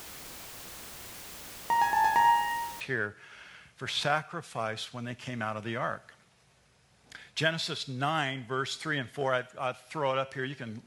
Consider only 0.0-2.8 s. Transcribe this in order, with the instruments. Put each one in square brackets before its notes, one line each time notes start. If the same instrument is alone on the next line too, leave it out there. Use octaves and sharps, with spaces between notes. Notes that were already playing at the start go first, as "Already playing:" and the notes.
[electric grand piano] A#5
G#5
A5
G#5
A#5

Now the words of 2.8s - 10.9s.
here, for sacrifice when they came out of the ark. Genesis 9, verse 3 and 4, I, I throw it up here. You can